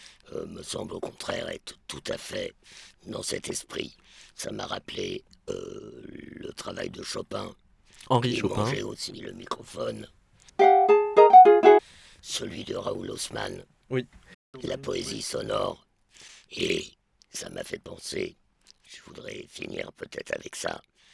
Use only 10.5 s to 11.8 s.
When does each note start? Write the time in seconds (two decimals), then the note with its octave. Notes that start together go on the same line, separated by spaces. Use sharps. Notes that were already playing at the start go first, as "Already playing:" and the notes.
10.59 G4 F5 F#5
10.88 G#4 A5
11.16 G#4 A#4 D#5 A#5
11.30 F#5 G5
11.45 F4 G#4
11.63 E4 F#4 G#4 F#5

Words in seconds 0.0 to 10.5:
euh, me semble au contraire être tout à fait dans cet esprit. Ça m'a rappelé euh, le travail de Chopin, Henri Chopin. mangeait aussi le microphone,